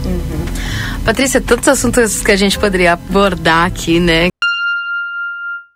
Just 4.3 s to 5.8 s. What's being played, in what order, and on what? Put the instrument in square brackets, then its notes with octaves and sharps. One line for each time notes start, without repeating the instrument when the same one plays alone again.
[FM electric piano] F6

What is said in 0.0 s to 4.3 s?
Uhum. Patrícia, tantos assuntos que a gente poderia abordar aqui, né?